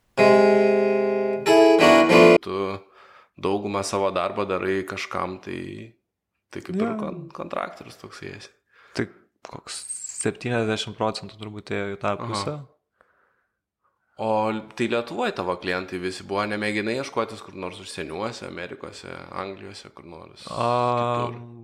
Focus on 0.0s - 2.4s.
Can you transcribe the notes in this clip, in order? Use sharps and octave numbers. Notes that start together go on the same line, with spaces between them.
C3 G#3
E4 G#4 A4
E3 B3 D4 F#4 A#4
F3 A3 B3 D4 F4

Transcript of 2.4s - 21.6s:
tu daugumą savo darbą darai kažkam, tai, tai kaip ja. ir kon kontraktorius toks esi. Tai koks 70 procentų turbūt ėjo į tą pusę. Aha. O tai Lietuvoje tavo klientai visi buvo, nemėginai ieškotis kur nors užsieniuose, Amerikose, Anglijose, kur nors? A,